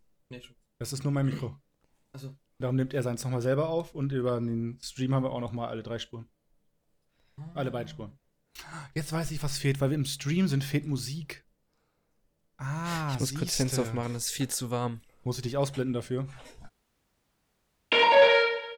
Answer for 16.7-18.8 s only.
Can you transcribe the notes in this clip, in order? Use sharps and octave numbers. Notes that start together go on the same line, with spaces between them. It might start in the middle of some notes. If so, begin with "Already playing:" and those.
A#4
A#5
C#5
A#4